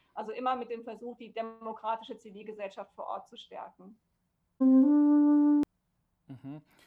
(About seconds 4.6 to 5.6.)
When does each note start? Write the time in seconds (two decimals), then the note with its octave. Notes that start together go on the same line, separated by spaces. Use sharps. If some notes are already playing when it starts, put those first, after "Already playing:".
Already playing: C4
4.83 D4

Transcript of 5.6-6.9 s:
Mhm.